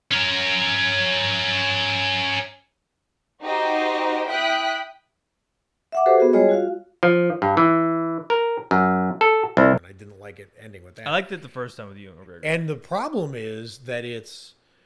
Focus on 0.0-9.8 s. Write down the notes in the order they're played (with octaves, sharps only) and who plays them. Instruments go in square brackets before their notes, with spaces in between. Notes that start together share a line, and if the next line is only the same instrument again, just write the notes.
[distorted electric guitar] C#4 A#4
[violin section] D#4 F#4 G4 C5 D#5
E4 G5 D#6 F#6 B6
[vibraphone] E5 F#5 D6
F#4 G4 A4 B4 C5
B3 F#4 G#4
G3 G#3 F4 G#4 C#5 D#5
F4 F#4 F5
[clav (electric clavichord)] F3
G2
E3
A#4
F#2
A4
C2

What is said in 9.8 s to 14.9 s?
and I didn't like it ending with that. I liked it the first time with Ewan McGregor. And the problem is that it's,